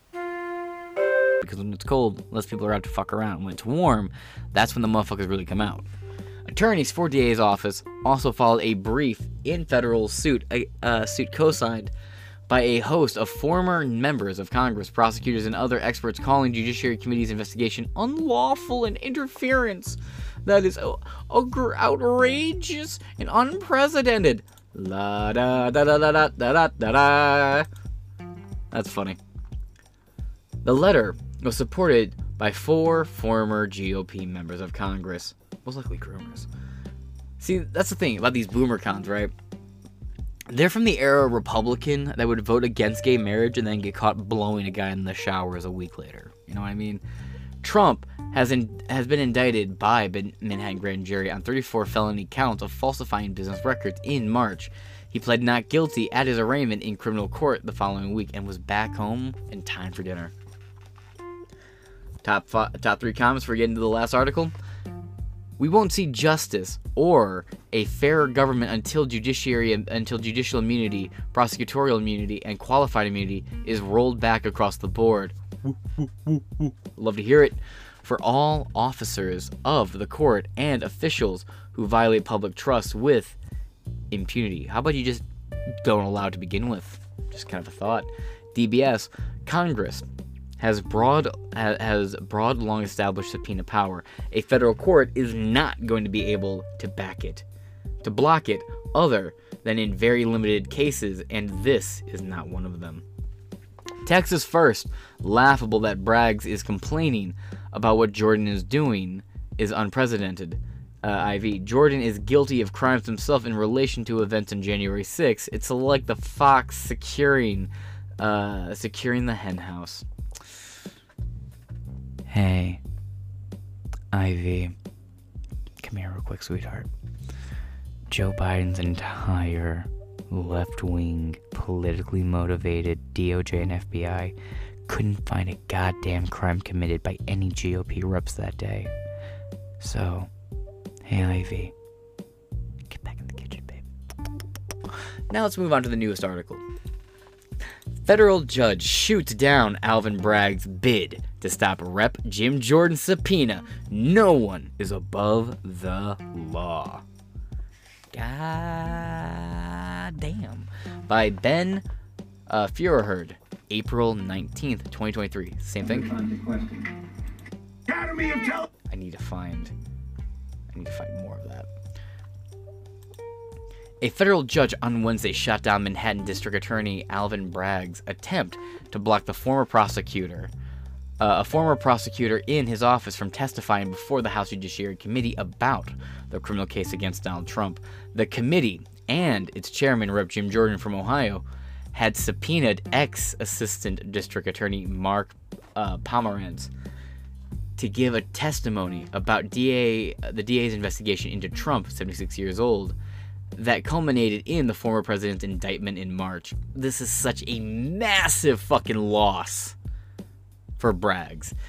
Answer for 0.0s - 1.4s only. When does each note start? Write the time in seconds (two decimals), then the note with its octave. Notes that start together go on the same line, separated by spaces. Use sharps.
0.13 F4
0.96 G4 C5 D5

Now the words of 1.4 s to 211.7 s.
Because when it's cold, less people are out to fuck around. When it's warm, that's when the motherfuckers really come out. Attorneys for DA's office also filed a brief in federal suit, a uh, suit co-signed by a host of former members of Congress, prosecutors, and other experts calling Judiciary Committee's investigation unlawful and interference that is outrageous and unprecedented. La da da da da da da da da. That's funny. The letter was supported by four former GOP members of Congress, most likely groomers. See, that's the thing about these boomer cons, right? They're from the era Republican that would vote against gay marriage and then get caught blowing a guy in the showers a week later. You know what I mean? Trump has in, has been indicted by Manhattan Grand Jury on 34 felony counts of falsifying business records in March. He pled not guilty at his arraignment in criminal court the following week and was back home in time for dinner. Top top three comments for getting to the last article. We won't see justice or a fairer government until judiciary until judicial immunity, prosecutorial immunity, and qualified immunity is rolled back across the board. Love to hear it. For all officers of the court and officials who violate public trust with impunity. How about you just don't allow it to begin with? Just kind of a thought. DBS, Congress has broad has broad long established subpoena power. A federal court is not going to be able to back it, to block it other than in very limited cases and this is not one of them. Texas first, laughable that Braggs is complaining about what Jordan is doing is unprecedented. Uh, IV. Jordan is guilty of crimes himself in relation to events on January 6. It's like the fox securing, uh, securing the henhouse. Hey, Ivy. Come here, real quick, sweetheart. Joe Biden's entire left wing, politically motivated DOJ and FBI couldn't find a goddamn crime committed by any GOP reps that day. So, hey, Ivy. Get back in the kitchen, babe. Now let's move on to the newest article. Federal judge shoots down Alvin Bragg's bid to stop Rep Jim Jordan's subpoena. No one is above the law. God damn. By Ben uh, Feuerherd, April 19th, 2023. Same thing? Academy of Tele- I need to find. I need to find more of that. A federal judge on Wednesday shot down Manhattan District Attorney Alvin Bragg's attempt to block the former prosecutor, a former prosecutor in his office, from testifying before the House Judiciary Committee about the criminal case against Donald Trump. The committee and its chairman, Rep. Jim Jordan from Ohio, had subpoenaed ex Assistant District Attorney Mark uh, Pomerantz to give a testimony about DA, the DA's investigation into Trump, 76 years old that culminated in the former president's indictment in March. This is such a massive fucking loss for Braggs.